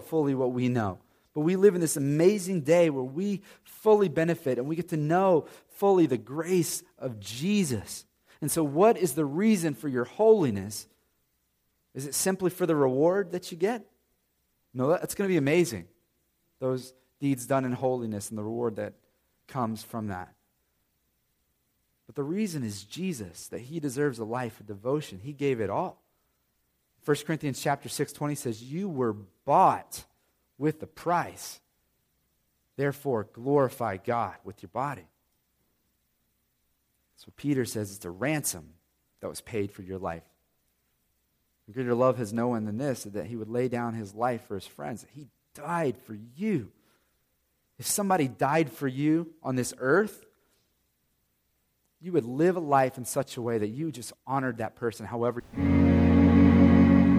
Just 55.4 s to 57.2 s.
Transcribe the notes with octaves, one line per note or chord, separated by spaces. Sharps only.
F2 C#3 F#3 A#3 C#4